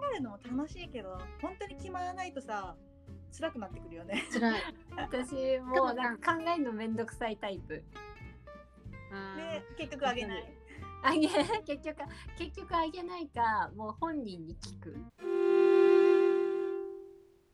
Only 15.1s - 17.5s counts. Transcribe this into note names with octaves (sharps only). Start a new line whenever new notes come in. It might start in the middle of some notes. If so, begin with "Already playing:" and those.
F4 G4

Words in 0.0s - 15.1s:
えるのも楽しいけど本当に決まらないとさ辛くなってくるよね。辛い。私もうなんか考えるのめんどくさいタイプ。で結局あげない。あげ結局結局あげないかもう本人に聞く。